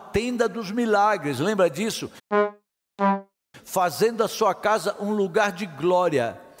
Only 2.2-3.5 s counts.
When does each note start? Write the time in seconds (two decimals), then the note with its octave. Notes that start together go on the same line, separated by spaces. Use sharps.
2.31 G#3
3.00 G3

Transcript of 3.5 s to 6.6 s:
Fazendo a sua casa um lugar de glória.